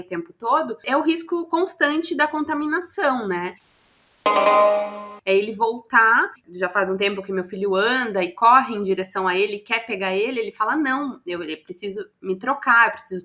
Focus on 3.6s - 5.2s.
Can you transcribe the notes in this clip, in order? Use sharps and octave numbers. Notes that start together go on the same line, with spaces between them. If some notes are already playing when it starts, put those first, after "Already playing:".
G#3
G3
G#3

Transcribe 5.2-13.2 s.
É ele voltar, já faz um tempo que meu filho anda e corre em direção a ele, quer pegar ele, ele fala: não, eu eu preciso me trocar, eu preciso